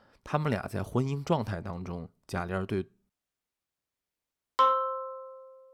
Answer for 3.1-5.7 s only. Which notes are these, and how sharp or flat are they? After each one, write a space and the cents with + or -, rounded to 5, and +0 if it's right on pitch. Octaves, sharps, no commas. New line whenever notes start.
C5 +10 C6 +0 E6 +0